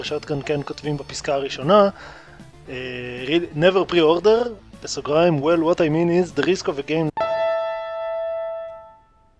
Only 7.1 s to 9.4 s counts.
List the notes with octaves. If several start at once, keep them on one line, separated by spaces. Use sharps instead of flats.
E5 A5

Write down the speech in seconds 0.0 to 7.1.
Shotgun כן כותבים בפסקה הראשונה never pre-order, בסוגריים, well what I mean is the risk of a game